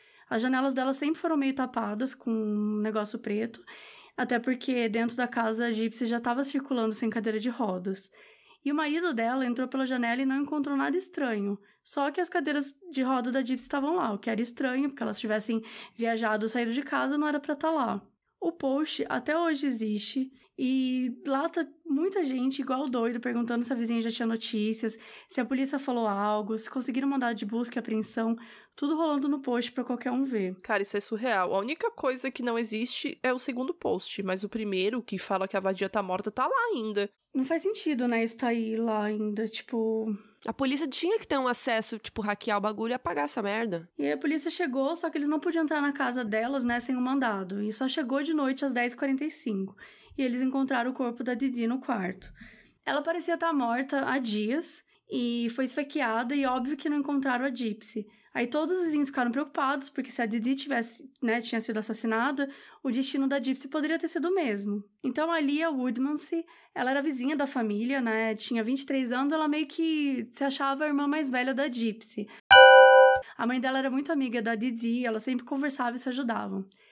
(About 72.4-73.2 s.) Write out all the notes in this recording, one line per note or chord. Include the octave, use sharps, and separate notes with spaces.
C5 D5 G5 B5 F#6